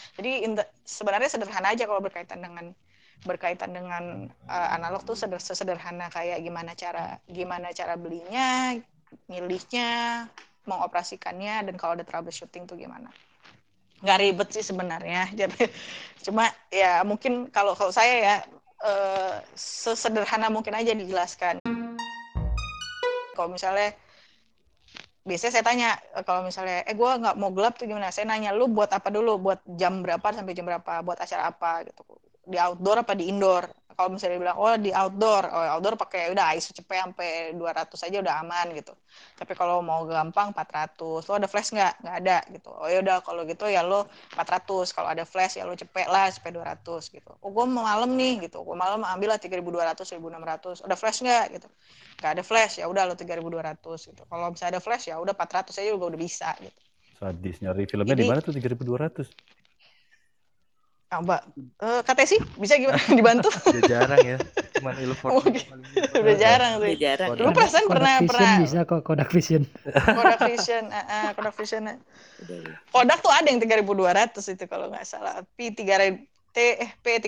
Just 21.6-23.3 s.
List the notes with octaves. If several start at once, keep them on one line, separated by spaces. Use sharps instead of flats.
A#3
A#5
A1
D#6
F#6
B4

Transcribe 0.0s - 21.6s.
Jadi the- sebenarnya sederhana aja kalau berkaitan dengan berkaitan dengan uh, analog tuh seder- sesederhana kayak gimana cara gimana cara belinya milihnya mengoperasikannya dan kalau ada troubleshooting tuh gimana. Nggak ribet sih sebenarnya. Jadi cuma ya mungkin kalau kalau saya ya eh, sesederhana mungkin aja dijelaskan.